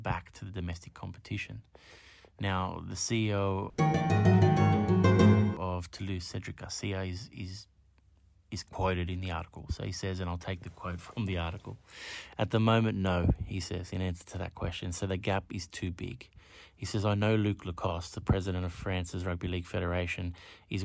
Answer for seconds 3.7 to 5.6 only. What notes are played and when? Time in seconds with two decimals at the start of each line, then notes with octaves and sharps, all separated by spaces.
3.78 D#3 C#5
3.94 D#3 D5
4.10 G#2 D#5
4.25 F#3 D#5
4.42 D#3 D5
4.56 G#2 C#5
4.72 G#2
4.88 F#3
5.04 G#2 C5
5.19 G#2 C5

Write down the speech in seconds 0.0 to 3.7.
back to the domestic competition? Now, the CEO